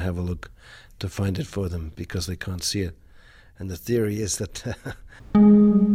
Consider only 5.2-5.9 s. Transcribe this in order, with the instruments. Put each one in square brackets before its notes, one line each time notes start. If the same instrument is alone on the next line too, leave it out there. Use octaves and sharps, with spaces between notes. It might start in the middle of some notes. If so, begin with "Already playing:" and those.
[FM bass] G#3
G3